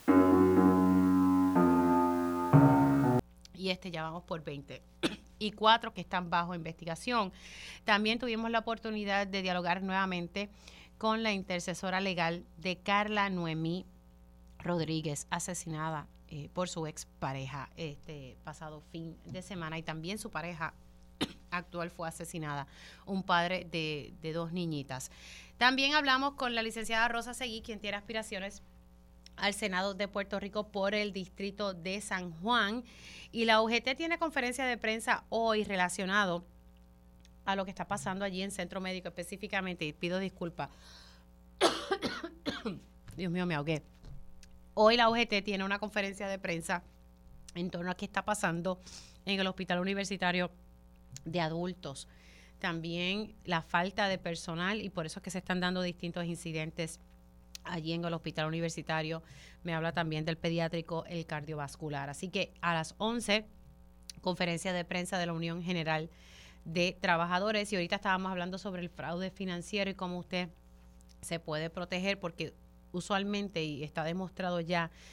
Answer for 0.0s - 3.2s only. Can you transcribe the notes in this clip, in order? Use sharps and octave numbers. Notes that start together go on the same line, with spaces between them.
F#2 F#3
F#2 F#3
F#2 F#3
F2 F3
C#2 C#3
B2